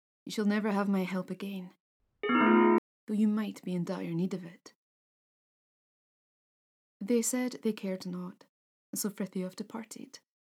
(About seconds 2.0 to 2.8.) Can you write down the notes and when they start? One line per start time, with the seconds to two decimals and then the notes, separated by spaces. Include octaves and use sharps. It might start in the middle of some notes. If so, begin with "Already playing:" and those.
2.23 G#4
2.29 B3
2.35 D#4
2.41 A3
2.46 F4